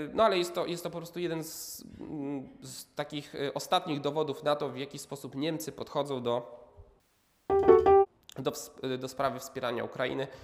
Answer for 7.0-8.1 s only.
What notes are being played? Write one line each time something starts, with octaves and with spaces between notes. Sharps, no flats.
G4
G4
F#4 A4
G4